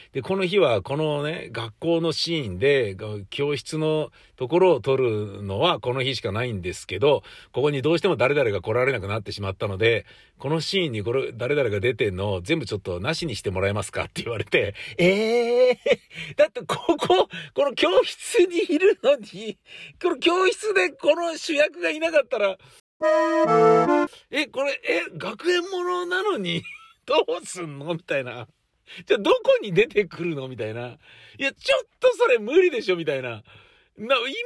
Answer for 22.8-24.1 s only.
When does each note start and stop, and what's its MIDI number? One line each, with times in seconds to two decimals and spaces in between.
23.02 23.44 64
23.02 23.44 75
23.46 23.85 52
23.46 23.85 58
23.46 23.85 69
23.87 24.04 62
23.87 24.04 65